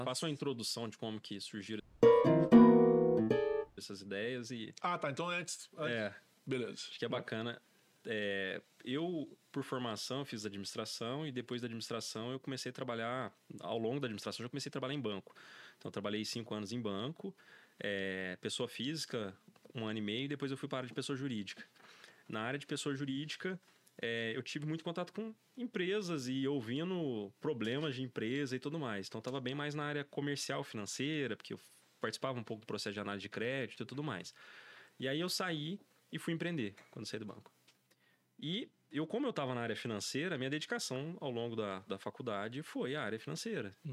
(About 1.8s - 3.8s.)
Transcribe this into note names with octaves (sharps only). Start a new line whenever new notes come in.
A#4 B4 C#5 D5
D#3 F3 C4 E4
E3 A#3 B3 F#4 A#4
A2
G#4 A4 D5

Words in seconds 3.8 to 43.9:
essas ideias e Ah, tá. Então antes. antes- É. Beleza. Acho que é bacana. É, eu, por formação, fiz administração e depois da administração eu comecei a trabalhar. Ao longo da administração, eu já comecei a trabalhar em banco. Então, eu trabalhei cinco anos em banco, é, pessoa física, um ano e meio, e depois eu fui para a área de pessoa jurídica. Na área de pessoa jurídica, é, eu tive muito contato com empresas e ouvindo problemas de empresa e tudo mais. Então, estava bem mais na área comercial, financeira, porque eu participava um pouco do processo de análise de crédito e tudo mais. E aí eu saí e fui empreender quando saí do banco. E eu, como eu estava na área financeira, minha dedicação ao longo da, da faculdade foi a área financeira,